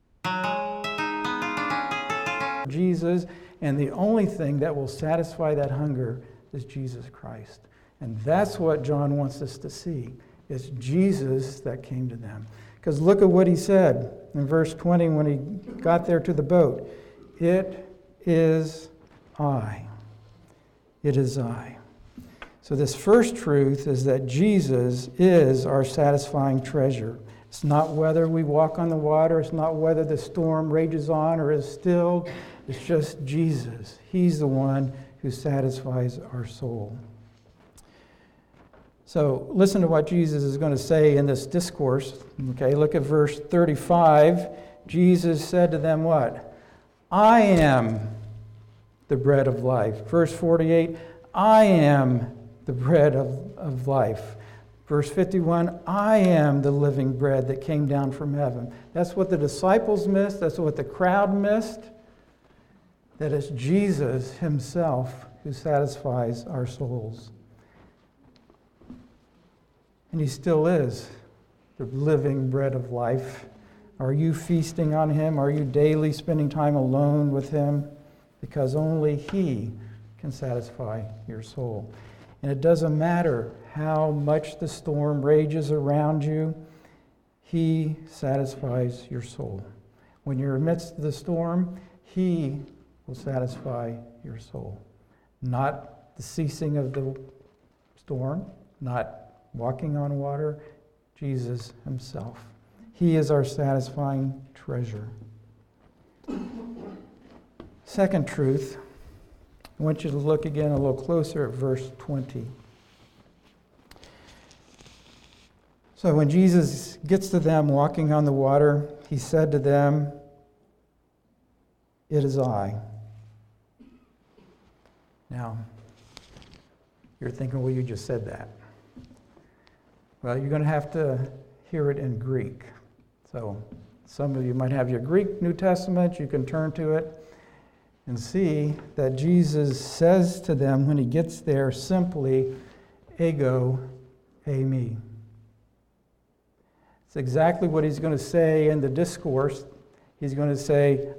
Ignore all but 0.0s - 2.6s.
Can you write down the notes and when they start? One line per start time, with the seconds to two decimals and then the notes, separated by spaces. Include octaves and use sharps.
0.24 F#3
0.44 G#3
0.84 E5
0.98 D#4
1.24 B3
1.42 F4
1.57 D4
1.70 C#4
1.91 G#4
2.10 A4
2.26 F4
2.40 C#4